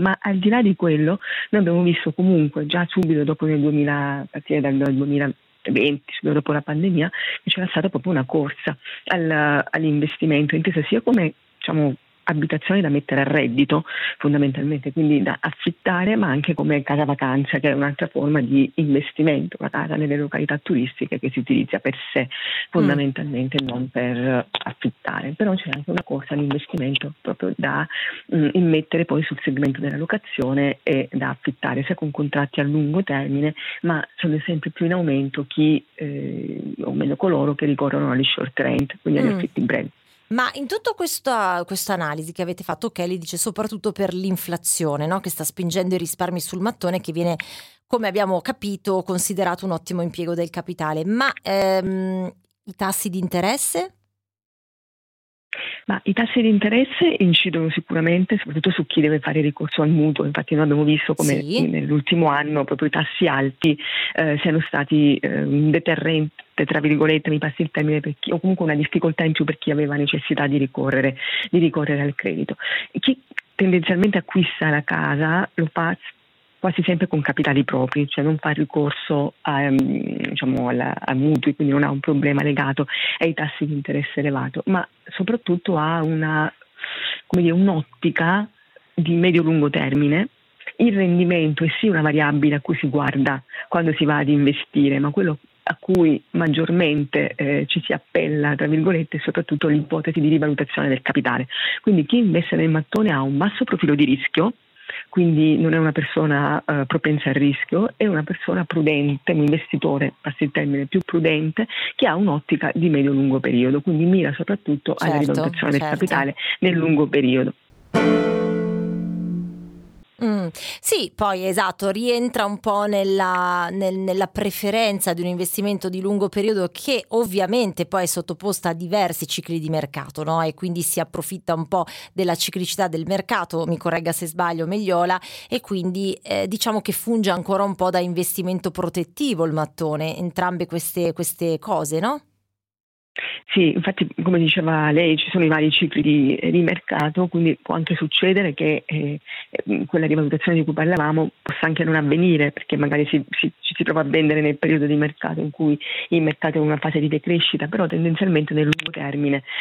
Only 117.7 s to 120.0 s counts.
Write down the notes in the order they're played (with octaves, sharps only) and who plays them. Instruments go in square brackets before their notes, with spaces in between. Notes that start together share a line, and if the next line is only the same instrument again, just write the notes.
[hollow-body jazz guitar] F3 A3 D4 B4